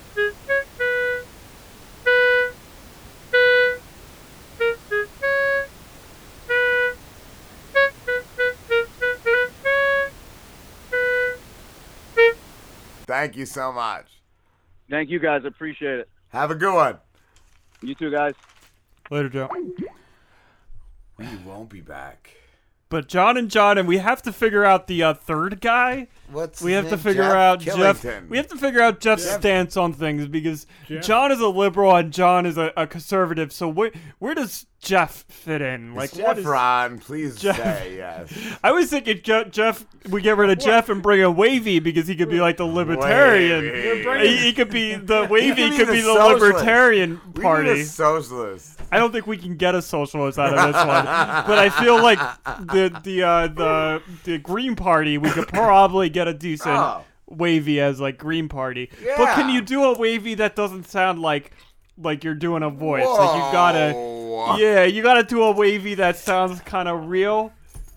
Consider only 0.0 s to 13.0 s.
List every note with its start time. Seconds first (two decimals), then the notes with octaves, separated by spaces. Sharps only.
0.17 G#4
0.49 C#5
0.80 B4
2.06 B4
3.34 B4
4.60 A#4
4.91 G#4
5.23 C#5
6.50 B4
7.76 C#5
8.08 B4
8.39 B4
8.70 A#4
9.02 B4
9.26 A#4
9.34 B4
9.65 C#5
10.92 B4
12.18 A#4